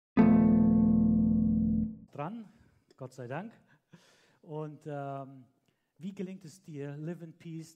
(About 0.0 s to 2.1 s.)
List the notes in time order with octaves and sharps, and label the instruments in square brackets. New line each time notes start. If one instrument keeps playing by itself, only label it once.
[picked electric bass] D#1 F3 A3 B3